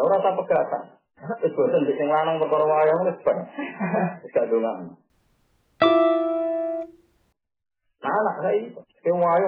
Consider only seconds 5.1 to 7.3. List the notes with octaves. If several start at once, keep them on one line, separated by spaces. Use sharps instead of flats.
E4 F4 E5 D6